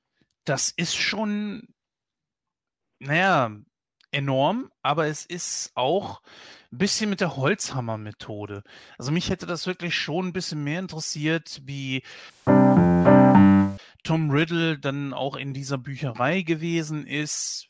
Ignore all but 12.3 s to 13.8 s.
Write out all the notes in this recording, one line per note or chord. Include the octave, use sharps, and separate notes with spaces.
C3 G3 D4
F2
C3 G3 D4
G2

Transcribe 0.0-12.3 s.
das ist schon, naja, enorm, aber es ist auch ein bisschen mit der Holzhammer-Methode. Also mich hätte das wirklich schon ein bisschen mehr interessiert, wie